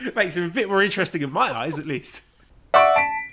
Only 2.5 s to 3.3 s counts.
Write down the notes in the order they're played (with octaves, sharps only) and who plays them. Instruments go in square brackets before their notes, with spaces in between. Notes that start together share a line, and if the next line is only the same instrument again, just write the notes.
[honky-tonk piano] D5 C#6 D7 [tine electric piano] E5 F#5 E6
[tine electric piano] A5 [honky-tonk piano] B6 D7